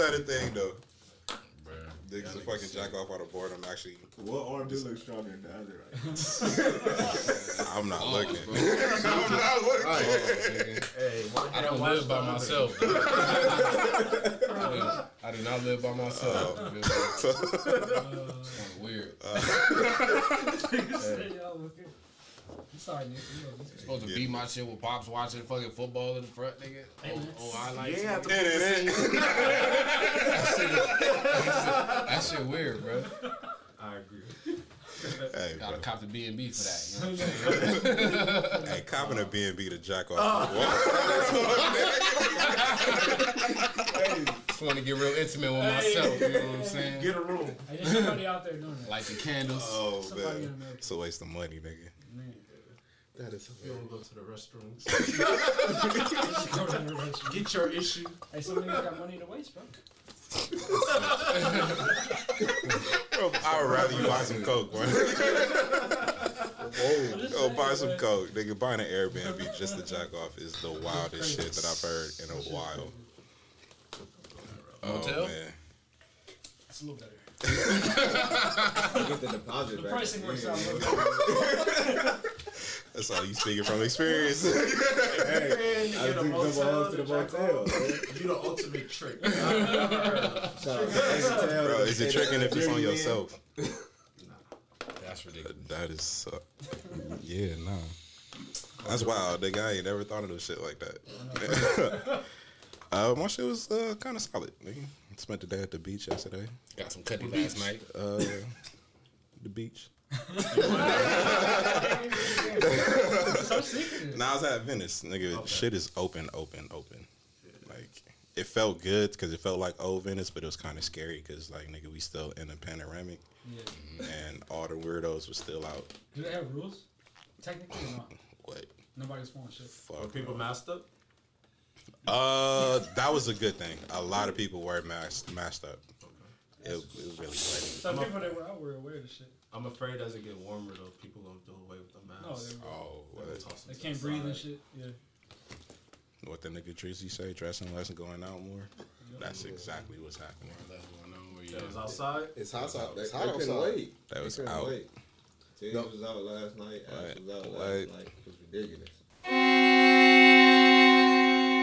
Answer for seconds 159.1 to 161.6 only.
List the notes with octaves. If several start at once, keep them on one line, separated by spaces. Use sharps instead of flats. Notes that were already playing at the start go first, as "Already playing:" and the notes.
C4 F#4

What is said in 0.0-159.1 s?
that a thing though? Bruh. Niggas will fucking jack off out of boredom. Actually, What arm do look stronger than the other? Right? I'm not Pause, looking. bro. I'm not looking. Pause, nigga. Hey, I don't live by other. myself. I, do, not live by myself. Oh. You? It's kind of weird. Uh. said, yo, okay. I'm sorry, nigga. You know, this- supposed to beat my shit with pops watching fucking football in the front, nigga. Oh, oh I like You ain't have to that shit weird, bro. I agree. Hey, Gotta bro. cop the B and B for that. You know what I'm saying? Hey, copping a B&B to jack off. Oh. Just want to get real intimate with myself. You know what I'm saying? Get a room. Hey, there's somebody out there doing that. Light the candles. Oh Somebody in man, it's a waste of money, nigga. Man. That is You don't go to the restrooms. Go to the restaurant. Get your issue. Hey, some niggas got money to waste, bro. I would rather you buy some coke, bro. Go buy some coke, nigga. Buying an Airbnb just to jack off is the wildest shit that I've heard in a while. Motel? Oh man, It's a little better. Get the deposit The back. pricing works out a little better. that's all you speaking from experience. And you I get a took double motel O's to to the jack motel. off. man. You the ultimate trick. I've never heard of. Shout out to Motel. Bro, is it tricking if it's on Jeremy, yourself? That's ridiculous. That is, uh, yeah, nah. That's wild, nigga. I ain't never thought of no shit like that. Uh, my shit was uh, kind of solid, nigga. Spent the day at the beach yesterday. Got some cutty last night. Uh, the beach. Stop secret. Nah, I was at Venice, nigga. Shit is open, open, open. Like it felt good because it felt like old Venice, but it was kind of scary because like nigga, we still in a panoramic Yeah. and all the weirdos were still out. Do they have rules? Technically or not? What? Nobody's phone shit. Are Fuck. people masked up? Uh, that was a good thing. A lot of people were masked, masked up. It, it really was Some people that were out were aware of the shit. I'm afraid as it get warmer though, people gonna do away with the No, mask. they, Oh, They're what, toss them they to can't the breathe and shit. Yeah. what the nigga Tracy say? Dressing less and going out more. That's exactly what's happening. That's going on where you That was outside. It's hot outside. They, It's they hot outside. wait. That They was couldn't out. Wait. Tiz No. was out last night. Ash What? was out What? last night. It was ridiculous.